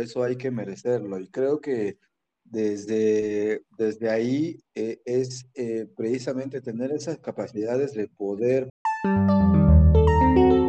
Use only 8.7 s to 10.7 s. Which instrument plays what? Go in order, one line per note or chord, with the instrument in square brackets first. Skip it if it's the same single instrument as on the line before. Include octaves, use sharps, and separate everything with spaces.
[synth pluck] A5
G3
G2
D5
F2
D#3
D#2
A4
A#5
C4
F#4
A4